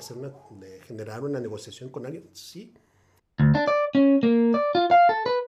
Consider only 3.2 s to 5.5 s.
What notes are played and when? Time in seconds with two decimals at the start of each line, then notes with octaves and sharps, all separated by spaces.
3.40 D2
3.55 D4
3.68 D5
3.95 C#4
4.23 A#3
4.54 D5
4.75 F4
4.91 F5
5.09 A4
5.26 B4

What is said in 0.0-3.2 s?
hacer una, de generar una negociación con alguien, sí,